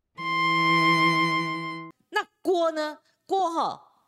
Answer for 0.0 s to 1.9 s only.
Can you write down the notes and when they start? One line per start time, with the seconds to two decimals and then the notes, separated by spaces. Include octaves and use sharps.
0.18 E3 C6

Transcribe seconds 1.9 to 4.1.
那郭呢？郭哈